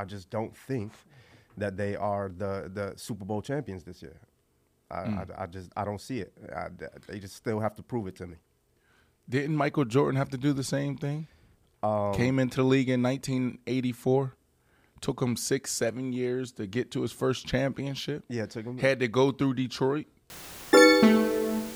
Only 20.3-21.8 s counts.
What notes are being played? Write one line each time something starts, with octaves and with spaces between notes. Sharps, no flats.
D#4 G4 B4 A6 C#7
A3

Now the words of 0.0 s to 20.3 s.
just don't think that they are the the Super Bowl champions this year. I, I, I just I don't see it. I, they just still have to prove it to me. Didn't Michael Jordan have to do the same thing? Um, Came into the league in 1984. Took him six, seven years to get to his first championship. yeah, it took him. Had to go through Detroit.